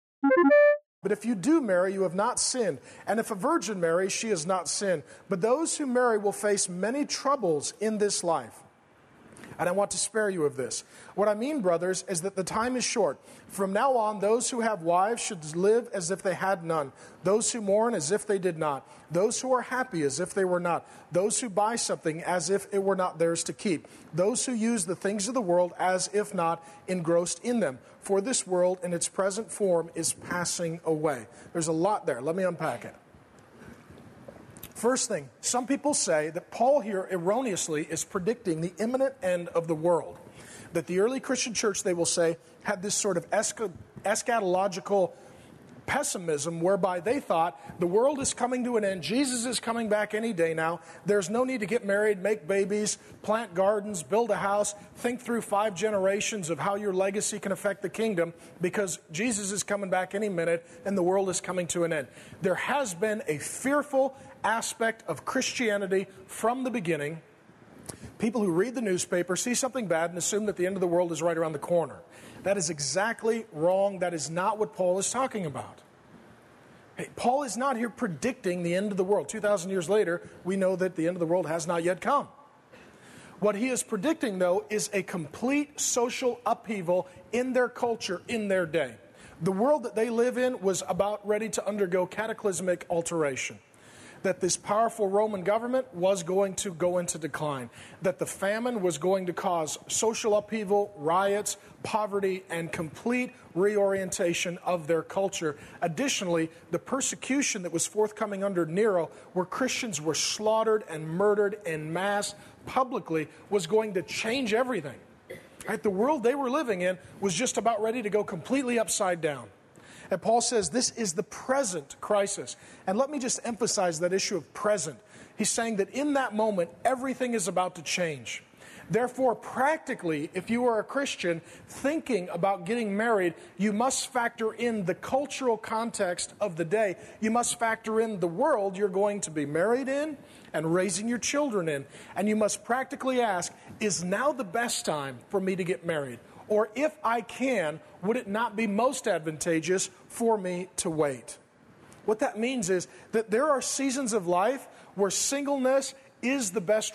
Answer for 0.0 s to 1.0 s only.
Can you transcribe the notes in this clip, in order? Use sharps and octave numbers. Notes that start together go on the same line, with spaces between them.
C#4
C5
F4
C#4
D5